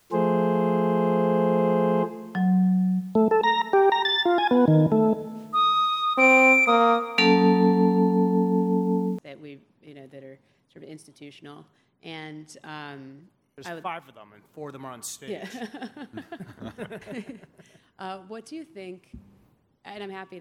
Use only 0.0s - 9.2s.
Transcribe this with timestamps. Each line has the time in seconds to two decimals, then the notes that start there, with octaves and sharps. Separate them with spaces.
0.12 F3 A3 G#4 C5
2.35 F#3
3.15 A3
3.31 A4
3.43 A#5
3.73 G4
3.92 A#5
4.05 A6
4.26 F4
4.38 G#5
4.51 B3
4.68 D#3
4.92 A3
5.53 D#6
6.18 C4 D7
6.67 A#3 D#6
7.18 F#3 A#3 C#4 A4 A5